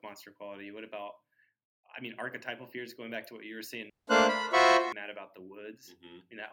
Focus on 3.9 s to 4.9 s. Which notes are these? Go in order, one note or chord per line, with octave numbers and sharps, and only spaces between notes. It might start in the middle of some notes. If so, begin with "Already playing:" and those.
A3 A#3 D4 C5 F5 F#6
B5
F4 F#4 C5 E5 B5 C#6